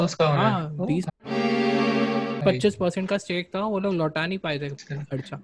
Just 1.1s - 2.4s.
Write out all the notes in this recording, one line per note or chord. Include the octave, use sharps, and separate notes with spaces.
C#3 A3 A#3 G4 C#5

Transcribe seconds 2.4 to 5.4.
पच्चीस परसेंट का स्टेक था वो लोग लौटा नहीं पाए थे खर्चा।